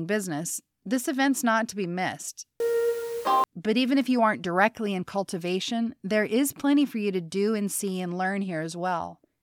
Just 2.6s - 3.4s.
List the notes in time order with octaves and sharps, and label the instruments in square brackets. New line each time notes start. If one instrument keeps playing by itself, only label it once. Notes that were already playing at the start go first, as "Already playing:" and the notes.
Already playing: [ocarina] A#4
[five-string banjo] C4 G4 C5 D#5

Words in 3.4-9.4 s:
But even if you aren't directly in cultivation, there is plenty for you to do and see and learn here as well.